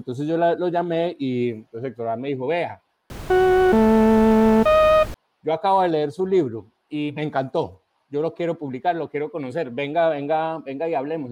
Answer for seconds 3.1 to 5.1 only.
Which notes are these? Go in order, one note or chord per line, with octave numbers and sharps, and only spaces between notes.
F#4
A3
D#5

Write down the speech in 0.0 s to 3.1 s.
Entonces yo lo llamé y entonces Héctor Abad me dijo, vea,